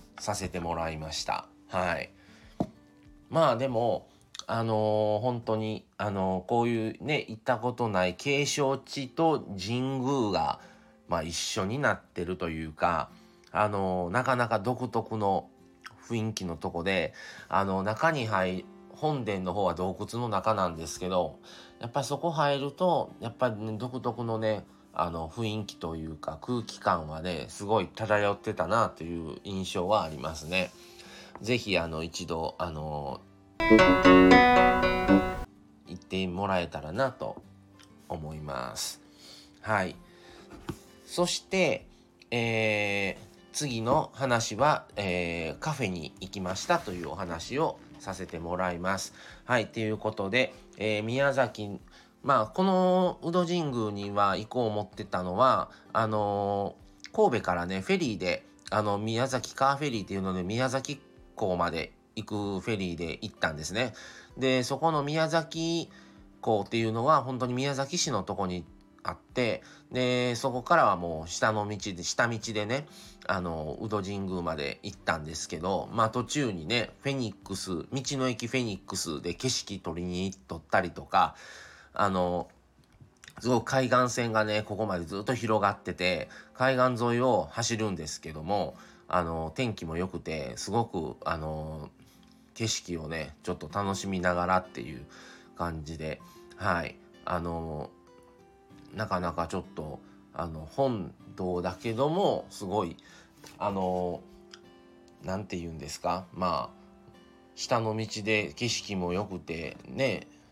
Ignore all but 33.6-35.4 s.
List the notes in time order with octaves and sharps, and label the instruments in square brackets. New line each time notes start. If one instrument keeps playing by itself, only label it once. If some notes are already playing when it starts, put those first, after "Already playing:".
Already playing: [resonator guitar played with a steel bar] E4
[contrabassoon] A2
[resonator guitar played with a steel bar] F#3
[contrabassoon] F#2
[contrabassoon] F#2 [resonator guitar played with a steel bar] F#3
[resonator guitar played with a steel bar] B3
F#3
F#3
[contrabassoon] G2 [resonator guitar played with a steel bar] F#3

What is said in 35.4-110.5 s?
行ってもらえたらなと思います。はい。そして、えー、次の話は、えー、カフェに行きましたというお話をさせてもらいます。はい、ということで、えー、宮崎、まあ、この宇土神宮には行こう思ってたのは、あのー、神戸からね、フェリーで、あの、宮崎カーフェリーっていうので、宮崎港まで行くフェリーで行ったんですね。で、そこの宮崎港っていうのは、本当に宮崎市のとこにあって、で、そこからはもう下の道で、下道でね、あの、宇土神宮まで行ったんですけど、まあ途中にね、フェニックス、道の駅フェニックスで景色撮りに撮ったりとか、あの、すごく海岸線がね、ここまでずっと広がってて、海岸沿いを走るんですけども、あの、天気も良くて、すごく、あの、景色をね、ちょっと楽しみながらっていう感じで、はい、あの、なかなかちょっとあの本堂だけどもすごいあの何て言うんですか？まあ下の道で景色も良くてね